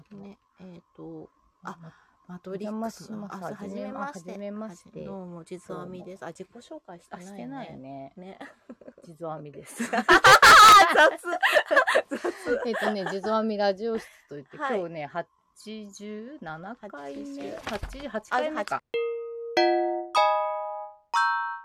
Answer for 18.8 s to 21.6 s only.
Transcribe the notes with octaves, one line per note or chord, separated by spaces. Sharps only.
A#4
F4 D#5 F#5
D#5 G#5 B5 D#6
A#5 C#6 E6 G6